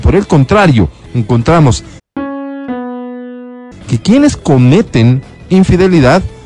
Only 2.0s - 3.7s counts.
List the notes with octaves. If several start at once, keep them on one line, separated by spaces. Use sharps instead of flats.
C#4
B3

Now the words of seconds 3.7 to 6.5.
que quienes cometen infidelidad